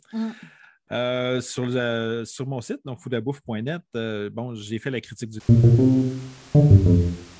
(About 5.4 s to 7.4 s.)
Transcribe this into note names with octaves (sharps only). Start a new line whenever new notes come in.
A#2
A#2
C3
D3
G2
F2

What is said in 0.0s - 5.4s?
Mm. Euh, sur, le, sur mon site, donc foudabouffe.net, euh, bon, j'ai fait la critique du